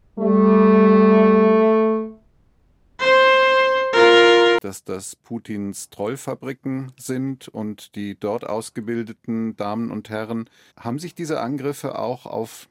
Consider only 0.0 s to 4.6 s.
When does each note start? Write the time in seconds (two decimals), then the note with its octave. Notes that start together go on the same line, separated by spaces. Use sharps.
0.19 G3 A3
3.00 C5
3.93 F4 A#4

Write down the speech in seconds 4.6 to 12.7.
dass das Putins Trollfabriken sind und die dort ausgebildeten Damen und Herren. Haben sich diese Angriffe auch auf